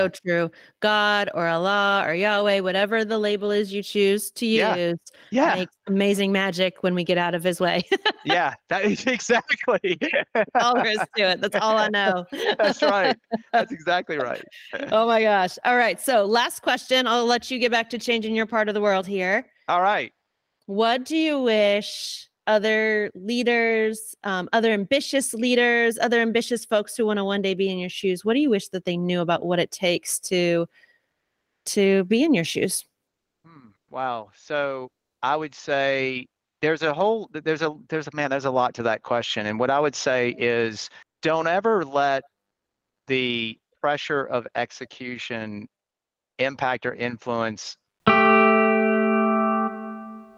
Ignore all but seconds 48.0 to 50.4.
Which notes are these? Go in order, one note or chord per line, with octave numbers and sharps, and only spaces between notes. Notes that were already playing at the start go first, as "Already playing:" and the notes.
A3 G4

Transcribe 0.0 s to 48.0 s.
so true. God or Allah or Yahweh, whatever the label is you choose to use, yeah, yeah. makes amazing magic when we get out of his way. yeah, that is exactly. all there is to it. That's all I know. That's right. That's exactly right. oh my gosh. All right. So last question. I'll let you get back to changing your part of the world here. All right. What do you wish other leaders, um, other ambitious leaders, other ambitious folks who want to one day be in your shoes? What do you wish that they knew about what it takes to to be in your shoes? Hmm, wow. So I would say there's a whole there's a there's a man there's a lot to that question, and what I would say is don't ever let the pressure of execution impact or influence